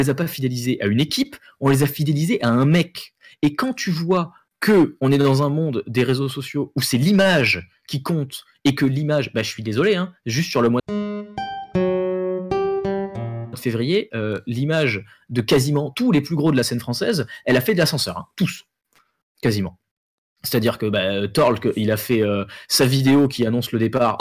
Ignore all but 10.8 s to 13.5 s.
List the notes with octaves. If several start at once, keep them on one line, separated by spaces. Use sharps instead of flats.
G#3
G5
F#3
G4
G3
A#2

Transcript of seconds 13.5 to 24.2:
de février, euh, l'image de quasiment tous les plus gros de la scène française, elle a fait de l'ascenseur, hein, tous, quasiment. C'est-à-dire que bah, Torque, il a fait euh, sa vidéo qui annonce le départ.